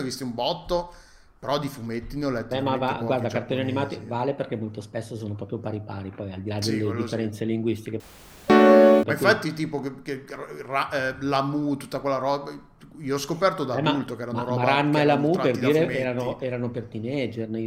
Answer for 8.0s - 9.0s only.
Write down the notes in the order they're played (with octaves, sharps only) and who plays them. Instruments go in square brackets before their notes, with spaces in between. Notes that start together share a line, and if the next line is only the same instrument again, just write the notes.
[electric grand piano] A3 D4 F#4 [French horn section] A#3 C#5